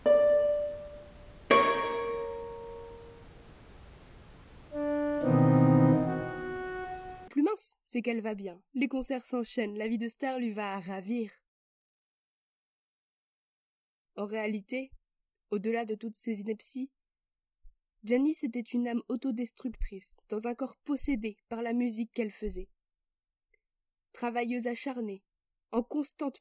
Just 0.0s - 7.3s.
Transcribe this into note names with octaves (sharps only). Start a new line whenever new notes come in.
D5
A#4 C#5
D4
B2 D#3 E3 B3 C4 D#4
F#4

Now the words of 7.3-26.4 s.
plus mince, c'est qu'elle va bien. Les concerts s'enchaînent, la vie de star lui va à ravir. En réalité, au-delà de toutes ces inepties, Janice était une âme autodestructrice, dans un corps possédé par la musique qu'elle faisait. Travailleuse acharnée, en constante